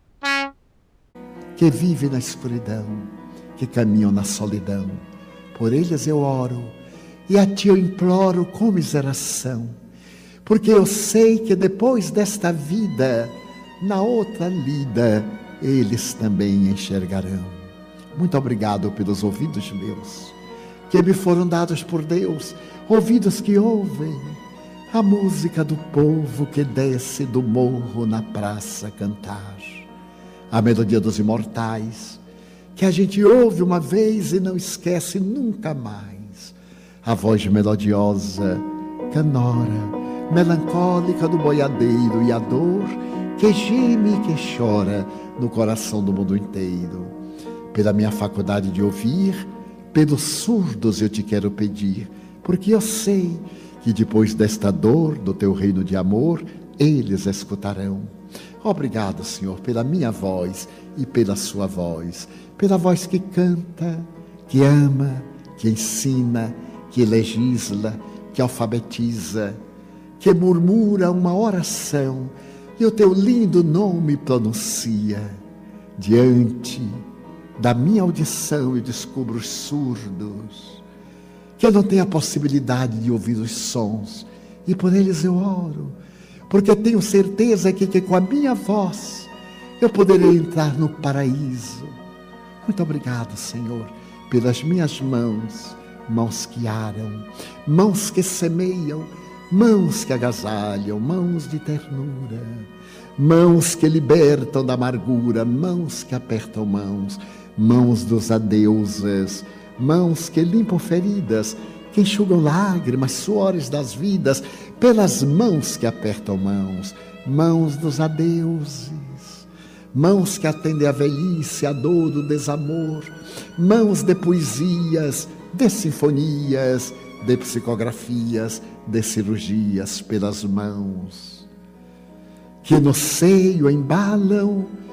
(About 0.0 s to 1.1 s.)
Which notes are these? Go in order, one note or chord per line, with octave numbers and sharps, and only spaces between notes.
C#4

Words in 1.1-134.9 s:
que vivem na escuridão, que caminham na solidão. Por eles eu oro e a ti eu imploro com miseração, porque eu sei que depois desta vida, na outra lida, eles também enxergarão. Muito obrigado pelos ouvidos meus, que me foram dados por Deus, ouvidos que ouvem a música do povo que desce do morro na praça cantar, a melodia dos imortais, que a gente ouve uma vez e não esquece nunca mais, a voz melodiosa, canora, melancólica do boiadeiro e a dor que geme e que chora no coração do mundo inteiro. Pela minha faculdade de ouvir, pelos surdos eu te quero pedir, porque eu sei que depois desta dor do teu reino de amor, eles escutarão. Obrigado, Senhor, pela minha voz e pela sua voz, pela voz que canta, que ama, que ensina, que legisla, que alfabetiza, que murmura uma oração e o teu lindo nome pronuncia. Diante da minha audição eu descubro os surdos que eu não tenho a possibilidade de ouvir os sons, e por eles eu oro, porque tenho certeza que, que com a minha voz eu poderei entrar no paraíso. Muito obrigado, Senhor, pelas minhas mãos, mãos que aram, mãos que semeiam, mãos que agasalham, mãos de ternura, mãos que libertam da amargura, mãos que apertam mãos, mãos dos adeuses mãos que limpam feridas, que enxugam lágrimas, suores das vidas, pelas mãos que apertam mãos, mãos dos adeuses, mãos que atendem a velhice, a dor do desamor, mãos de poesias, de sinfonias, de psicografias, de cirurgias, pelas mãos que no seio embalam